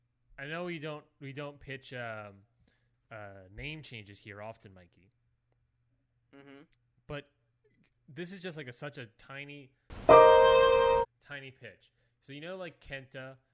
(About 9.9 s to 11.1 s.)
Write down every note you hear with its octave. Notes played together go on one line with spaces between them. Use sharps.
A#4 C5 D#5 D6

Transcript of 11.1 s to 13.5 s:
tiny pitch. So you know, like Kenta,